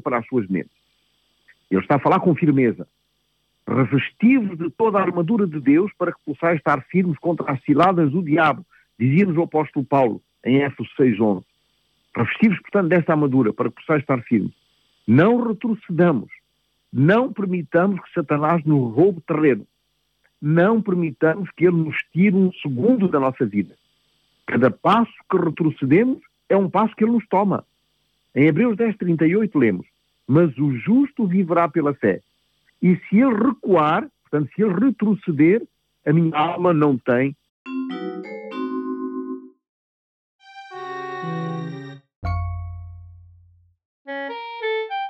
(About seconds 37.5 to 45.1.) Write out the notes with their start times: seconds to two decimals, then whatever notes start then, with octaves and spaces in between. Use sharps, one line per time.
37.66 C4 F4
37.90 F#3 A3 D#4 E4 F#4 B4
38.23 G#3 A4 C5 C#5
38.51 A3 B3 C4 D#4 F#4 C6
40.38 G5
40.72 C#3 F#4 G4 A#6
41.23 E3
42.23 G#1 F2 F5 C#6 C#7
44.08 C#4
44.29 A#4
44.62 A4
44.90 G5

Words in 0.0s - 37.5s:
para as suas mentes. Ele está a falar com firmeza revestivos de toda a armadura de Deus para que possais estar firmes contra as ciladas do diabo, dizia-nos o apóstolo Paulo em Éfeso 6.11. Revestivos, portanto, desta armadura para que possais estar firmes. Não retrocedamos. Não permitamos que Satanás nos roube terreno. Não permitamos que ele nos tire um segundo da nossa vida. Cada passo que retrocedemos é um passo que ele nos toma. Em Hebreus 10.38 lemos, mas o justo viverá pela fé. E se ele recuar, portanto, se ele retroceder, a minha alma não tem